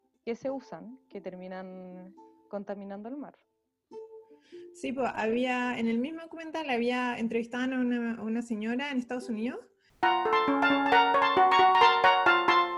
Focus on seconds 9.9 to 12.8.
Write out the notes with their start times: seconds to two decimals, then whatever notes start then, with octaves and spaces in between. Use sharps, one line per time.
10.03 F4 F#5 A#5
10.25 A4
10.33 A5 C6
10.48 C#4
10.62 F5 A5
10.70 C#4
10.86 A5
10.92 A#4 F#5 A#5
11.14 C#5
11.22 A5 C6
11.37 F#4
11.51 A#5 C#6
11.59 F#4
11.75 A#5
11.81 A#4 A5 C6
12.04 C#5 F#5 A#5
12.26 F4 F5 A5
12.48 F4 A5 C6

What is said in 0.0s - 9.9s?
que se usan, que terminan contaminando el mar. Sí, pues había, en el mismo documental había entrevistado a una, señora en Estados Unidos